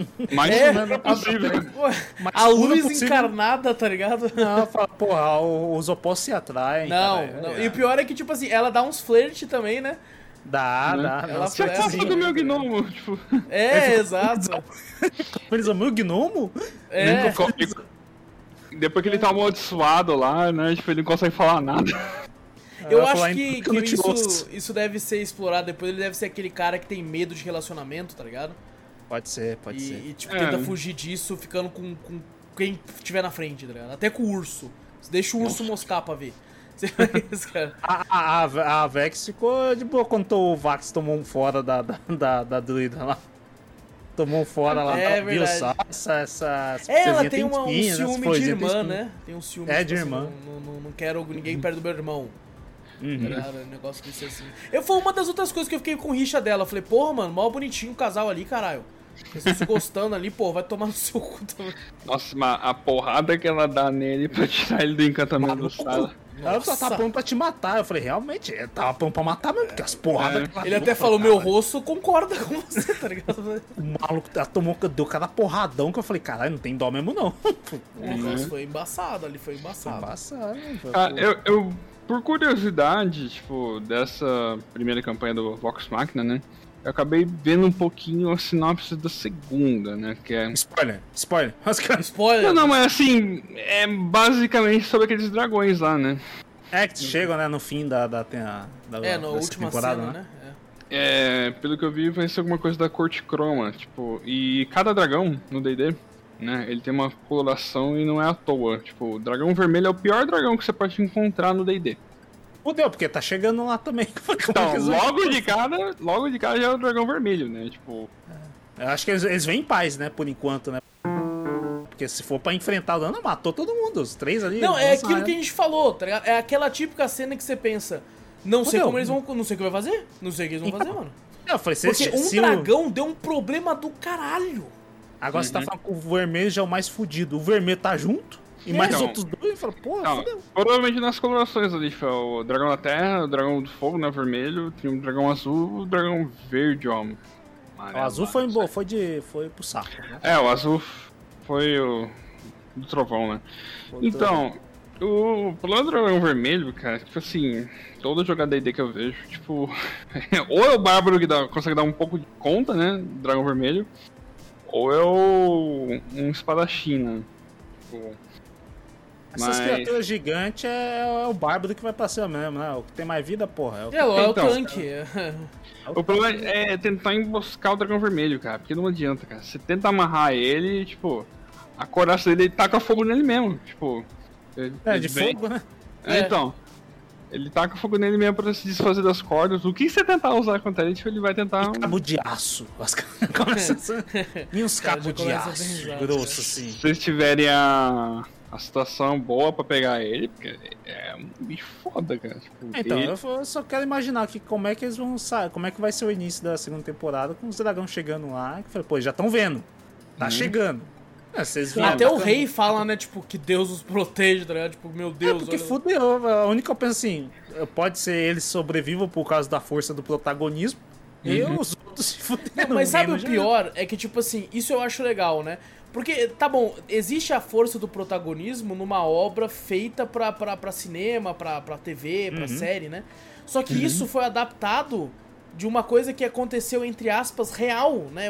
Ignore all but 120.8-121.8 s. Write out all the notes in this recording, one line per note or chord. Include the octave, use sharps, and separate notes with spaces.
F3
E3
D3
D#3
D3